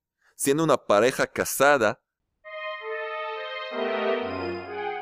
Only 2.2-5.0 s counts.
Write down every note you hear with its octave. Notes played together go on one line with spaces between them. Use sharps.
D#5 C6
A4 D#5
C5 D#5 C6
A3 B3 G4 A#4 D#5 E5
F#2 F4 D#7
G#4 F#5 G5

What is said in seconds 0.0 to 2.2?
siendo una pareja casada,